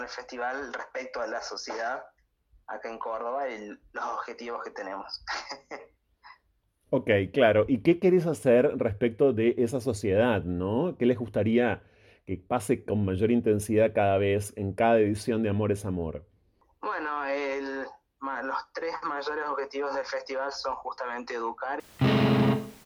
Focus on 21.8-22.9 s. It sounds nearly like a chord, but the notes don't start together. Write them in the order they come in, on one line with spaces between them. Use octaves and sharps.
C3 G#3 A3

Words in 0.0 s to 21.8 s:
el festival respecto a la sociedad acá en Córdoba y los objetivos que tenemos. ok, claro. ¿Y qué querés hacer respecto de esa sociedad, no? ¿Qué les gustaría que pase con mayor intensidad cada vez en cada edición de Amor es Amor? Bueno, los tres mayores objetivos del festival son justamente educar,